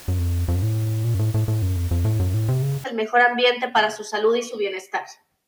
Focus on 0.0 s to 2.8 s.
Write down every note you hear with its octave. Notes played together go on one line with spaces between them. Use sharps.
F#2
F2
F2
F#2
A2
A#2
F#2
A2
A2
A2
F#2
F2
F2
A2
F#2
A2
C3
C#3